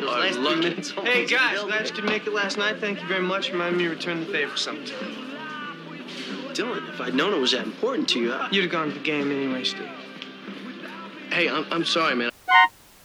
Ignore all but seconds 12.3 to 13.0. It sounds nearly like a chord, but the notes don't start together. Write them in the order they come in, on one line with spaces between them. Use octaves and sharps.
F#5 C6 A#5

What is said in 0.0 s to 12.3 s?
Those last three minutes. Hey guys, glad you could make it last night. Thank you very much. Remind me to return the favor sometime. Dylan, if I'd known it was that important to you, I... you'd have gone to the game anyway, Steve. Hey, I'm, I'm sorry, man.